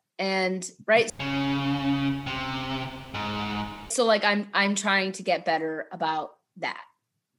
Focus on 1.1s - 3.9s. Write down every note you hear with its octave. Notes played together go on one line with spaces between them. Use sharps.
C#3
C3
G#2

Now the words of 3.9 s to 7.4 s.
So like, I'm, I'm trying to get better about that.